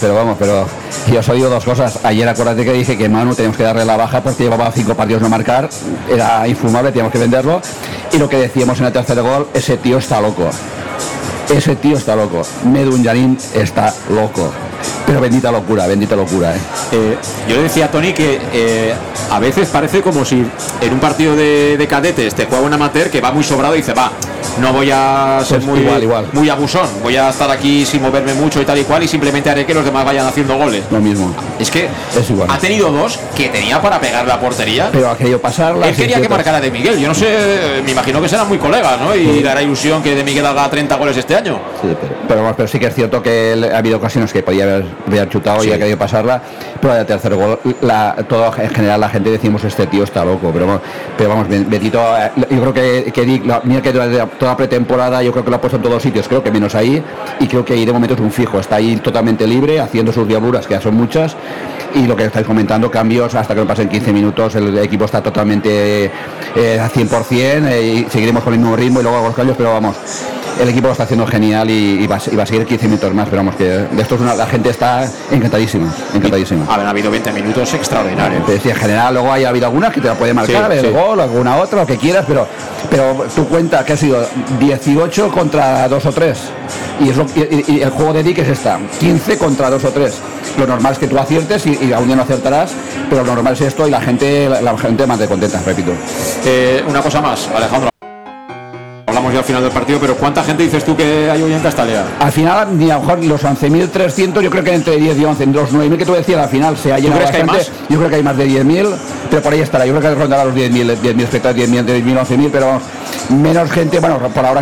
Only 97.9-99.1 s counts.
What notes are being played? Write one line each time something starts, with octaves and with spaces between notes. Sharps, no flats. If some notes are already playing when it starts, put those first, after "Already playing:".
G#3 F#5
C4 G#5
B2 G5
B2